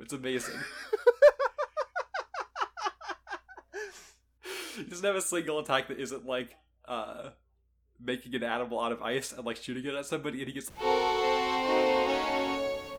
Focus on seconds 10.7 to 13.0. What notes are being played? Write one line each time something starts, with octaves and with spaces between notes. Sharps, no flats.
C4 F#4 A4 A#4
C4 C5
A#3 D#4 F#4 A4
C#4 C#5